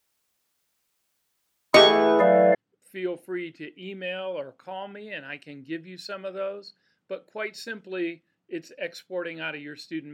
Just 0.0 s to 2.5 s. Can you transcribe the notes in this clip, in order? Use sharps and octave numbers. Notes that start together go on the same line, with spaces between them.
E3 A3 E4 G4 G#4 D#5 F#5 C#6
F#3 D5 F5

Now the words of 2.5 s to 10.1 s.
feel free to email or call me and I can give you some of those. But quite simply, it's exporting out of your student